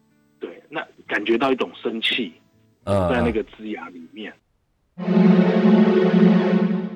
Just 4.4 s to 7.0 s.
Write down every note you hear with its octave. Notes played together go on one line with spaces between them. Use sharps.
F3 F#3 G#3 A3 F#4